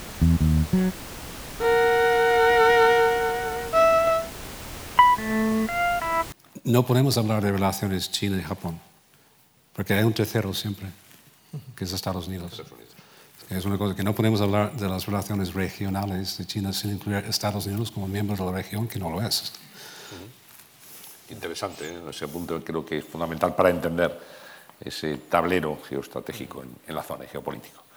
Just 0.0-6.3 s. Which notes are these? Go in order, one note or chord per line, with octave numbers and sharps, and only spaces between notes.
E2
D#2
F#3
A#4 F#5
E5
B5
A3
F5
E4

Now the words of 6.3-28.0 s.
no podemos hablar de relaciones China y Japón, porque hay un tercero siempre, que es Estados Unidos. Es una cosa que no podemos hablar de las relaciones regionales de China sin incluir Estados Unidos como miembro de la región, que no lo es. Interesante, ¿eh? ese punto creo que es fundamental para entender ese tablero geoestratégico en, la zona geopolítico.